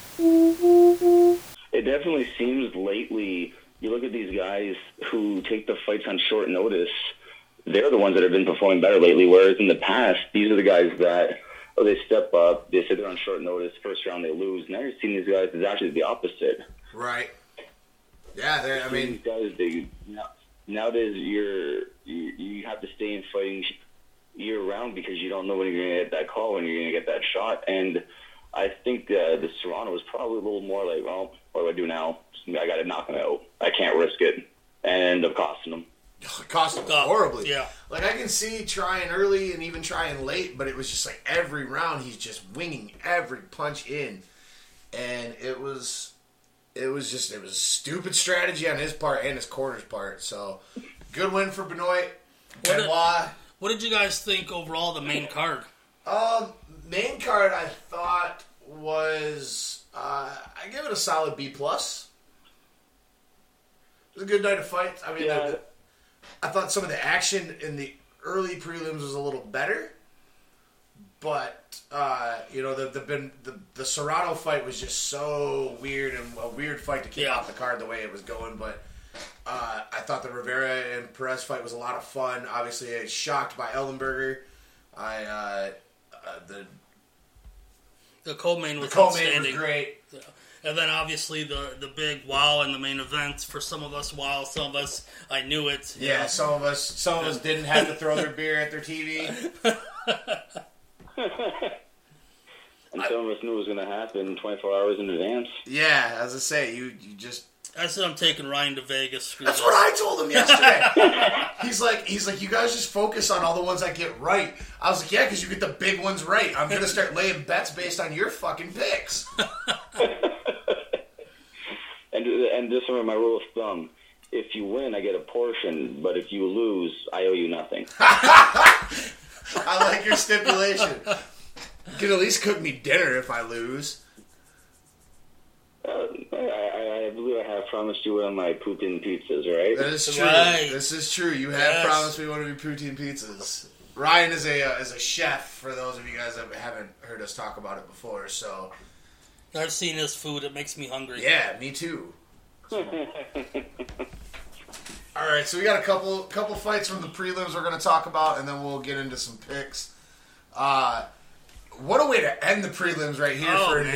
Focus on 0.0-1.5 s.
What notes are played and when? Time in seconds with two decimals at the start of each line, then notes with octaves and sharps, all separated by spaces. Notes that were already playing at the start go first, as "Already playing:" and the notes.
0.20 E4
0.61 F4
1.02 F4